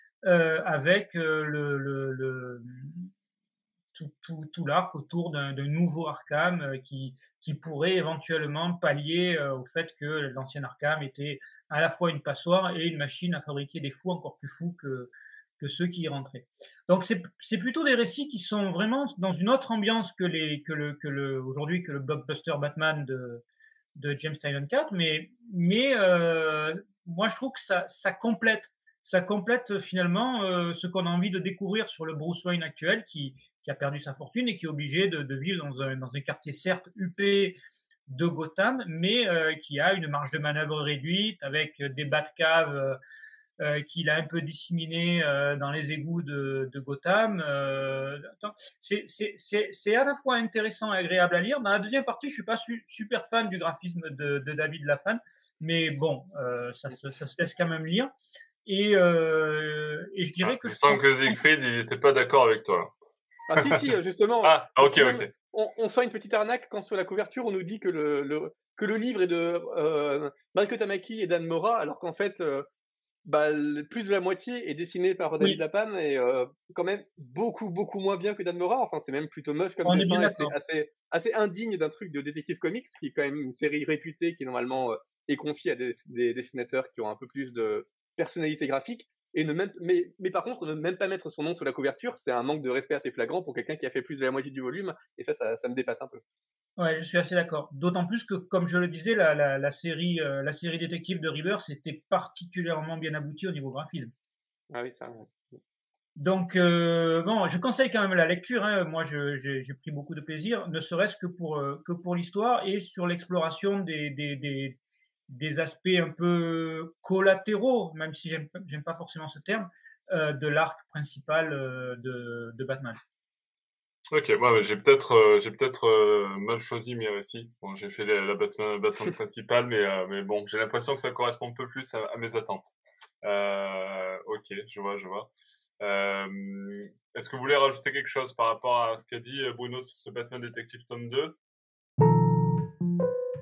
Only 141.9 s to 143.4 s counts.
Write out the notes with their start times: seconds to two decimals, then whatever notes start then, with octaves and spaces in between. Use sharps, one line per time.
141.98 B2 D#3 F3 A4 A#5
142.81 F3
143.00 B4 C5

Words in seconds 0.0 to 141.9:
euh, avec euh, le, le, le, tout, tout, tout l'arc autour d'un nouveau Arkham euh, qui, qui pourrait éventuellement pallier euh, au fait que l'ancien Arkham était à la fois une passoire et une machine à fabriquer des fous encore plus fous que, que ceux qui y rentraient. Donc c'est plutôt des récits qui sont vraiment dans une autre ambiance que les que le que le aujourd'hui que le blockbuster Batman de de James Tynion 4, mais mais euh, moi je trouve que ça ça complète ça complète finalement euh, ce qu'on a envie de découvrir sur le Bruce Wayne actuel qui, a perdu sa fortune et qui est obligé de, de vivre dans un, quartier certes huppé de Gotham, mais euh, qui a une marge de manœuvre réduite avec des Batcaves euh, euh qu'il a un peu disséminé dans les égouts de, de Gotham. c'est à la fois intéressant et agréable à lire. Dans la deuxième partie, je suis pas super fan du graphisme de, de David Lafan, mais bon, ça se laisse quand même lire. Et, euh, et je dirais ah, que je, sens que Siegfried il n'était pas d'accord avec toi. Ah si si justement. ah ok ok. On, on sent une petite arnaque quand sur la couverture on nous dit que le, le que le livre est de euh, Mariko Tamaki et Dan Mora alors qu'en fait euh, bah, plus de la moitié est dessiné par David Lapan et euh, quand même beaucoup beaucoup moins bien que Dan Mora. Enfin c'est même plutôt moche comme dessin. C'est assez assez indigne d'un truc de détective comics qui est quand même une série réputée qui normalement euh, est confiée à des, des dessinateurs qui ont un peu plus de personnalité graphique. Et ne même, mais, mais par contre, ne même pas mettre son nom sur la couverture, c'est un manque de respect assez flagrant pour quelqu'un qui a fait plus de la moitié du volume. Et ça, ça, ça me dépasse un peu. Ouais, je suis assez d'accord. D'autant plus que, comme je le disais, la, la, la série, euh, la série détective de River, c'était particulièrement bien abouti au niveau graphisme. Ah oui, ça. Donc, euh, bon, je conseille quand même la lecture. Hein. Moi, j'ai pris beaucoup de plaisir, ne serait-ce que pour euh, que pour l'histoire et sur l'exploration des, des, des, des aspects un peu collatéraux, même si j'aime j'aime pas forcément ce terme, euh, de l'arc principal euh, de, de Batman. Ok, moi j'ai peut-être euh, j'ai peut-être euh, mal choisi mes récits. Bon, j'ai fait la, la Batman, Batman principale, mais euh, mais bon, j'ai l'impression que ça correspond un peu plus à, à mes attentes. ok, je vois, je vois. Est-ce que vous voulez rajouter quelque chose par rapport à ce qu'a dit Bruno sur ce Batman Detective tome 2